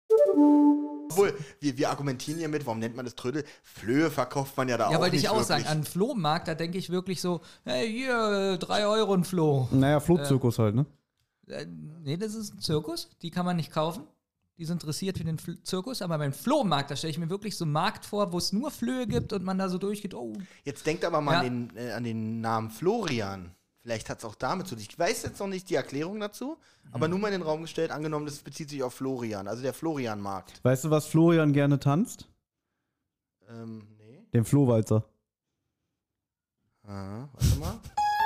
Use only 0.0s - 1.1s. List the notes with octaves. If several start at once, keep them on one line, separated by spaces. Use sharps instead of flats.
A4
D5
G4
D4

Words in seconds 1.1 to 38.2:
Obwohl, wir, wir argumentieren hier mit, warum nennt man das Trödel? Flöhe verkauft man ja da Ja, auch wollte nicht ich auch wirklich. sagen. An Flohmarkt, da denke ich wirklich so, hey, hier, äh, drei Euro ein Floh. naja, Flohzirkus halt, ne? Äh, nee, das ist ein Zirkus. Die kann man nicht kaufen. Die sind dressiert für den Fl Zirkus. Aber beim Flohmarkt, da stelle ich mir wirklich so einen Markt vor, wo es nur Flöhe gibt und man da so durchgeht. Oh, Jetzt denkt aber mal Ja. an, den, äh, an den Namen Florian. Vielleicht hat es auch damit zu tun. Ich weiß jetzt noch nicht die Erklärung dazu, aber nur mal in den Raum gestellt, angenommen, das bezieht sich auf Florian, also der Florian-Markt. Weißt du, was Florian gerne tanzt? Ähm, nee. Den Flohwalzer. Aha, warte mal.